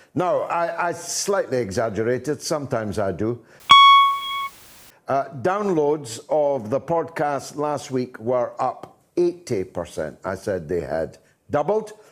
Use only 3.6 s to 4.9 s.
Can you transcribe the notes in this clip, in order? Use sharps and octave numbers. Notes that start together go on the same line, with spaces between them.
C#6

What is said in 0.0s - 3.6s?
Now, I, I slightly exaggerated, sometimes I do.